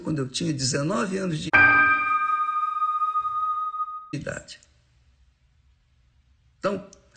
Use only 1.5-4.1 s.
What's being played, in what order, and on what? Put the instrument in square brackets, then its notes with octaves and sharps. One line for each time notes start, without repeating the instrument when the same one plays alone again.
[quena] D#6 [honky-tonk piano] G6 D7